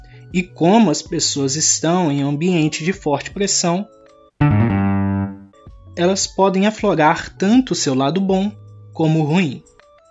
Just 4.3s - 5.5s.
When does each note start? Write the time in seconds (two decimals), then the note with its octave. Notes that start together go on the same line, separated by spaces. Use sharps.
4.41 D3
4.51 G#2
4.60 A#2
4.70 G2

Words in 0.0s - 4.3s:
E como as pessoas estão em ambiente de forte pressão,